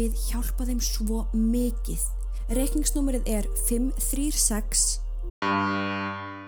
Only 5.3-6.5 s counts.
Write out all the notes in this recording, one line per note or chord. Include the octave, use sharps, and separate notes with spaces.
G2